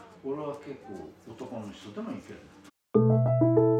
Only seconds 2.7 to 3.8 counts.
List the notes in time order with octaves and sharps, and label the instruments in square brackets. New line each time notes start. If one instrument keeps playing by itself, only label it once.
[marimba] B2 [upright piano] A3
[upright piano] E5
E5
E4
A4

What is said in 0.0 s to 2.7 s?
俺は結構男の人でもいける。